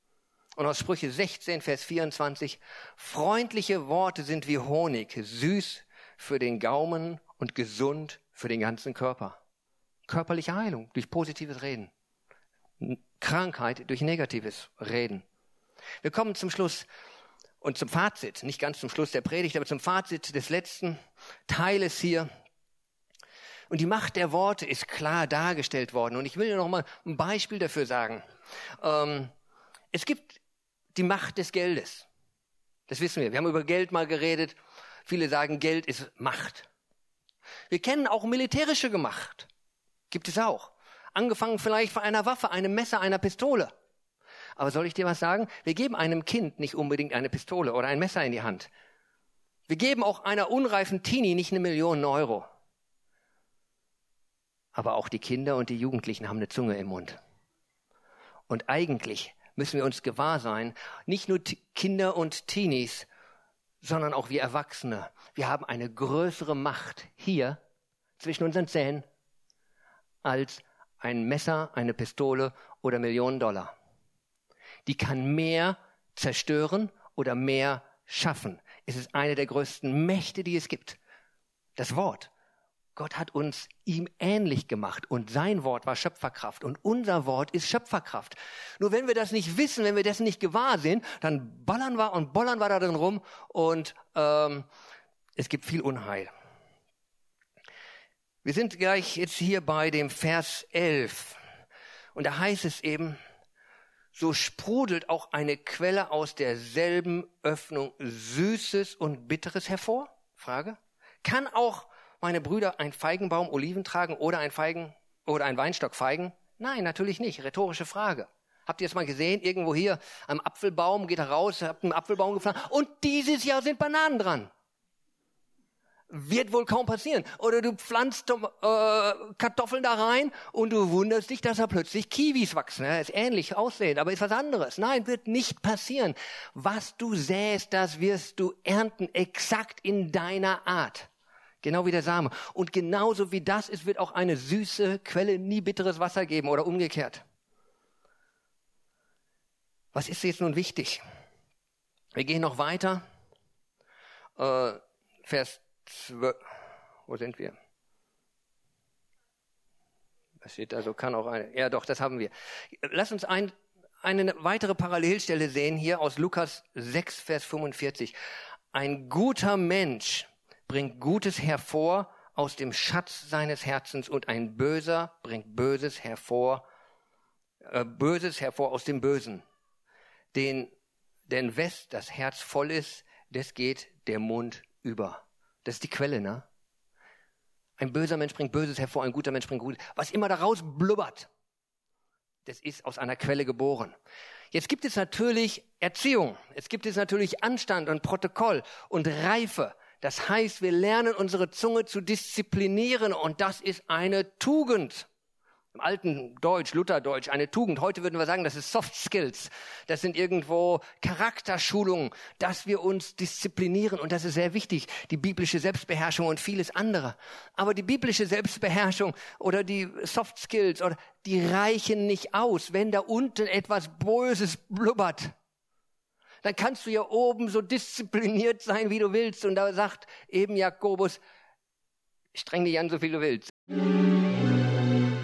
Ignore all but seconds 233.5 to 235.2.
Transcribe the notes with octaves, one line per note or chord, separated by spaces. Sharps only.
F#3 C#4 D4 G4 G#4
B2 B3 A4 C5 F#5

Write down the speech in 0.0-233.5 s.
Und aus Sprüche 16, Vers 24, freundliche Worte sind wie Honig, süß für den Gaumen und gesund für den ganzen Körper. Körperliche Heilung durch positives Reden. Krankheit durch negatives Reden. Wir kommen zum Schluss und zum Fazit, nicht ganz zum Schluss der Predigt, aber zum Fazit des letzten Teiles hier. Und die Macht der Worte ist klar dargestellt worden. Und ich will dir noch mal ein Beispiel dafür sagen. Ähm, es gibt die Macht des Geldes. Das wissen wir. Wir haben über Geld mal geredet. Viele sagen, Geld ist Macht. Wir kennen auch militärische Macht. Gibt es auch. Angefangen vielleicht von einer Waffe, einem Messer, einer Pistole. Aber soll ich dir was sagen? Wir geben einem Kind nicht unbedingt eine Pistole oder ein Messer in die Hand. Wir geben auch einer unreifen Teenie nicht eine Million Euro. Aber auch die Kinder und die Jugendlichen haben eine Zunge im Mund. Und eigentlich müssen wir uns gewahr sein, nicht nur Kinder und Teenies, sondern auch wir Erwachsene. Wir haben eine größere Macht hier zwischen unseren Zähnen als ein Messer, eine Pistole oder Millionen Dollar. Die kann mehr zerstören oder mehr schaffen. Es ist eine der größten Mächte, die es gibt. Das Wort. Gott hat uns ihm ähnlich gemacht und sein Wort war Schöpferkraft und unser Wort ist Schöpferkraft. Nur wenn wir das nicht wissen, wenn wir dessen nicht gewahr sind, dann ballern wir und bollern wir da drin rum und ähm, es gibt viel Unheil. Wir sind gleich jetzt hier bei dem Vers 11. Und da heißt es eben, so sprudelt auch eine Quelle aus derselben Öffnung Süßes und Bitteres hervor? Frage. Kann auch meine Brüder ein Feigenbaum Oliven tragen oder ein Feigen oder ein Weinstock Feigen? Nein, natürlich nicht. Rhetorische Frage. Habt ihr es mal gesehen? Irgendwo hier am Apfelbaum geht er raus, habt einen Apfelbaum gepflanzt und dieses Jahr sind Bananen dran. Wird wohl kaum passieren. Oder du pflanzt äh, Kartoffeln da rein und du wunderst dich, dass da plötzlich Kiwis wachsen. Ja, ist ähnlich aussehen, aber ist was anderes. Nein, wird nicht passieren. Was du säst, das wirst du ernten, exakt in deiner Art. Genau wie der Same. Und genauso wie das ist, wird auch eine süße Quelle nie bitteres Wasser geben oder umgekehrt. Was ist jetzt nun wichtig? Wir gehen noch weiter. Äh, Vers 12. Wo sind wir? Was steht da? So kann auch eine. Ja, doch, das haben wir. Lass uns ein, eine weitere Parallelstelle sehen hier aus Lukas 6, Vers 45. Ein guter Mensch bringt Gutes hervor aus dem Schatz seines Herzens und ein Böser bringt Böses hervor, äh, Böses hervor aus dem Bösen. Den, denn wes das Herz voll ist, des geht der Mund über. Das ist die Quelle, ne? Ein böser Mensch bringt Böses hervor, ein guter Mensch bringt Gutes. Was immer daraus blubbert, das ist aus einer Quelle geboren. Jetzt gibt es natürlich Erziehung. Es gibt es natürlich Anstand und Protokoll und Reife. Das heißt, wir lernen unsere Zunge zu disziplinieren und das ist eine Tugend im alten Deutsch, Lutherdeutsch, eine Tugend. Heute würden wir sagen, das ist Soft Skills. Das sind irgendwo Charakterschulungen, dass wir uns disziplinieren. Und das ist sehr wichtig. Die biblische Selbstbeherrschung und vieles andere. Aber die biblische Selbstbeherrschung oder die Soft Skills oder die reichen nicht aus, wenn da unten etwas Böses blubbert. Dann kannst du ja oben so diszipliniert sein, wie du willst. Und da sagt eben Jakobus, streng dich an, so viel du willst.